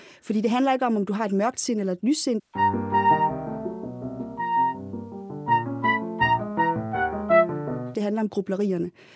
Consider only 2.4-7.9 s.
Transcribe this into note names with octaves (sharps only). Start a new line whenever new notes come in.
G2 A#5
A#3
G3 A#5
D#3
C2
A3
F#3
B2
C2
A#3
F3 A#5
C3
G2
A#3
G3
D3
A#2 A#5
C#4
A3 B5
F3
A#1 A#5
G#3
E3 A#5
A2
D#2 F#5
G#3
F3 E5
D3
B2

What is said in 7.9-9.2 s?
det handler om grublerierne.